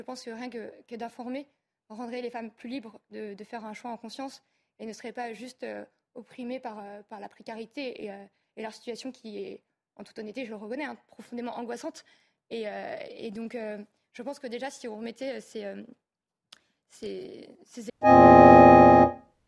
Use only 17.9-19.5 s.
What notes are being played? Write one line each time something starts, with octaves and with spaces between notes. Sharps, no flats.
E2 A#2 C4 D#5 G#5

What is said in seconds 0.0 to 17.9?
pense que rien que, d'informer rendrait les femmes plus libres de, faire un choix en conscience et ne seraient pas juste opprimées par, par la précarité et, et, leur situation qui est, en toute honnêteté, je le reconnais, hein, profondément angoissante. Et, et donc, je pense que déjà, si on remettait ces, ces,